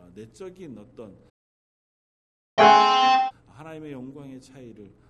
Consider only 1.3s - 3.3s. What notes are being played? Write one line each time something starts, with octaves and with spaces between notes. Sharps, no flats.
A3 G#4 F#5 G5 C6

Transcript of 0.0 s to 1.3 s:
내적인 어떤